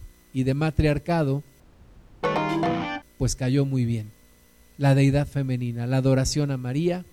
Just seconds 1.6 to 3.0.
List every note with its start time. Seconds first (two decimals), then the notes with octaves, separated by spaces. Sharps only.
2.24 D#3 G3 A3 A4 B4 C#5
2.36 C#3 D#4 F4
2.49 E4
2.63 F2 A#2 B3 F5
2.82 D4 G5